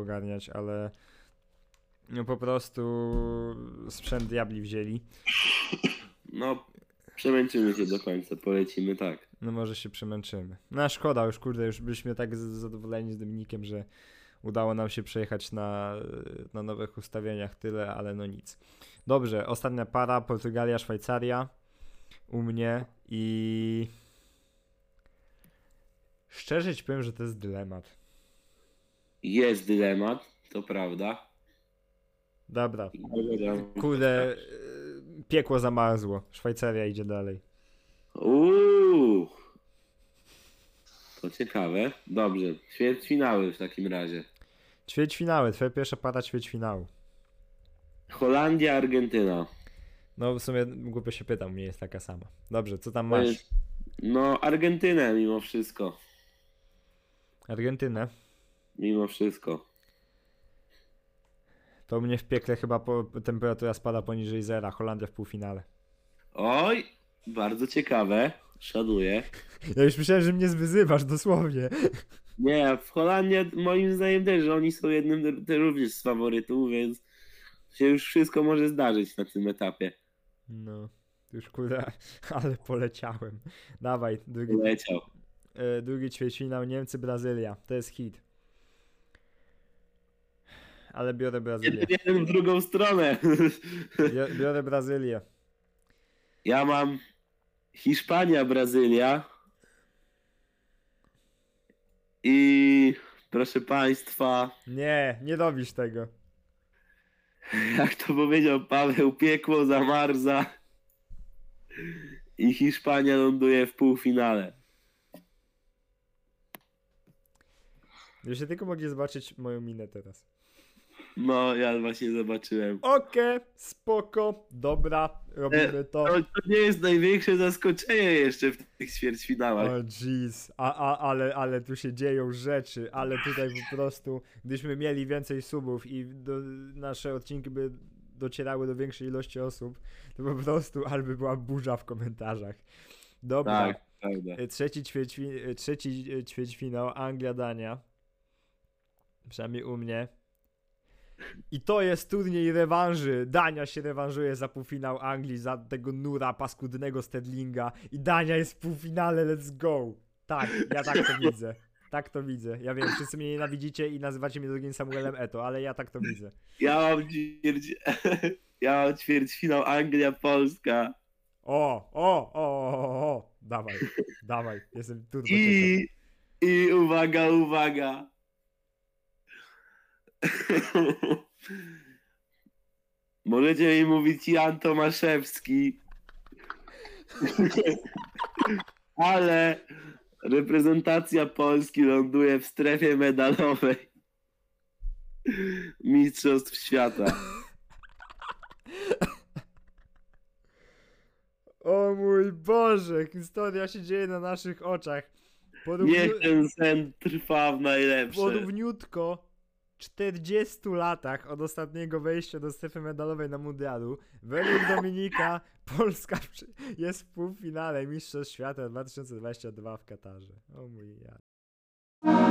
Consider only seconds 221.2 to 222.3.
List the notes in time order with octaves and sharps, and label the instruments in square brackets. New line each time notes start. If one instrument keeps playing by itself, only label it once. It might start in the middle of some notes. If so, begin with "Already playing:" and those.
[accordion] B2 F#3 A#3 D#4